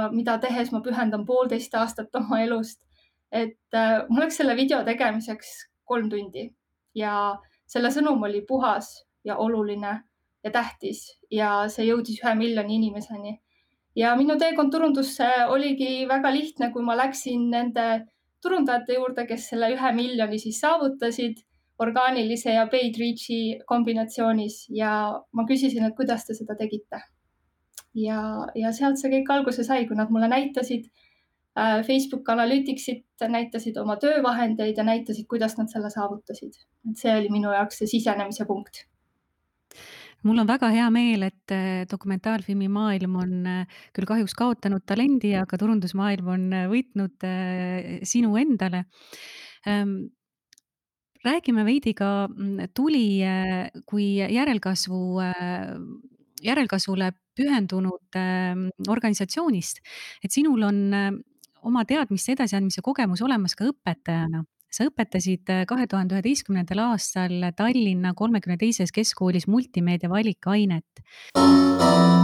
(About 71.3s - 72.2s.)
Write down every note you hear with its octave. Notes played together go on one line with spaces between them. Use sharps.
F#2 C#4 F4 A4 A#5 C#6
F2 B3 E4 D5 A#5 B5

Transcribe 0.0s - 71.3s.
mida tehes ma pühendan poolteist aastat oma elust et äh, mul läks selle video tegemiseks kolm tundi ja selle sõnum oli puhas ja oluline ja tähtis ja see jõudis ühe miljoni inimeseni. ja minu teekond turundusse oligi väga lihtne, kui ma läksin nende turundajate juurde, kes selle ühe miljoni siis saavutasid orgaanilise ja paid reach'i kombinatsioonis ja ma küsisin, et kuidas te seda tegite. ja, ja sealt see kõik alguse sai, kui nad mulle näitasid Äh, Facebook Analyticsit näitasid oma töövahendeid ja näitasid, kuidas nad selle saavutasid. et see oli minu jaoks see sisenemise punkt mul on väga hea meel, et äh, dokumentaalfilmi maailm on äh, küll kahjuks kaotanud talendi, aga turundusmaailm on võitnud sinu endale. Ähm, räägime veidi ka mm, tuli kui järelkasvu, järelkasvule pühendunud ähm, organisatsioonist, et sinul on oma teadmiste edasiandmise kogemus olemas ka õpetajana. sa õpetasid äh, kahe tuhande üheteistkümnendal aastal Tallinna kolmekümne teises keskkoolis multimeedia valikainet.